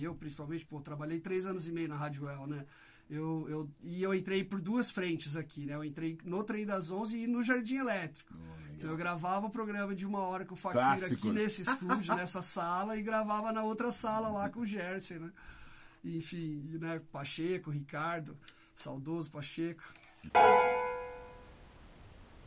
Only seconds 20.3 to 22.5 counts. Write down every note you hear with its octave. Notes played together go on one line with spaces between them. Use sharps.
B4 F5 F#5 G#5 A5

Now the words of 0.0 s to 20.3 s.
Eu, principalmente, pô, trabalhei três anos e meio na Rádio El, né? Eu, eu, e eu entrei por duas frentes aqui, né? Eu entrei no Trem das Onze e no Jardim Elétrico. Oh, então eu gravava o programa de uma hora com o Fakir aqui nesse estúdio, nessa sala, e gravava na outra sala lá com o Gerson, né? Enfim, né, Pacheco, Ricardo, saudoso Pacheco.